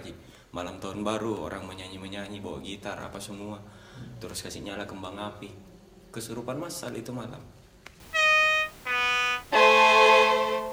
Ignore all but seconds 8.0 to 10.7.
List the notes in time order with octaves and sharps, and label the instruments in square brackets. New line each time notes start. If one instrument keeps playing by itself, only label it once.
[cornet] D#5
B3
[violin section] A3 C5 [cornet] G#5